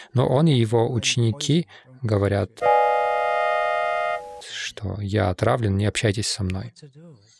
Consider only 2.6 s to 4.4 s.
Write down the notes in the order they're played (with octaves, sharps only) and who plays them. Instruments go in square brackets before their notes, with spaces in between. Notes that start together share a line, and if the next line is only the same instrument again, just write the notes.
[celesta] B4 D5 G#5 [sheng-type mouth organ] D#5 F5